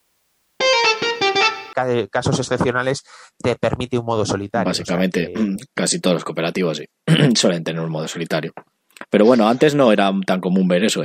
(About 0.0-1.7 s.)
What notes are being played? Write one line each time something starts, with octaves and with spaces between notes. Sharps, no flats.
C5
A#4
A4
A#4
G4
G4
A4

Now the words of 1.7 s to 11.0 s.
casos excepcionales, te permite un modo solitario. O sea Básicamente, que- casi todos los cooperativos sí. suelen tener un modo solitario. Pero bueno, antes no era tan común ver eso.